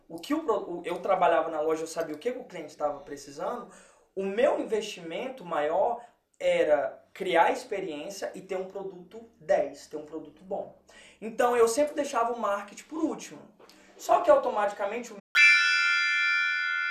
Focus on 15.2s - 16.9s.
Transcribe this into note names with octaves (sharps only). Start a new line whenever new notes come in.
F6 F#6 A6 C7 D7 E7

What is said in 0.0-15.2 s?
o que o- eu trabalhava na loja, eu sabia o que o cliente estava precisando, o meu investimento maior era criar experiência e ter um produto 10, ter um produto bom. Então, eu sempre deixava o marketing por último. Só que automaticamente o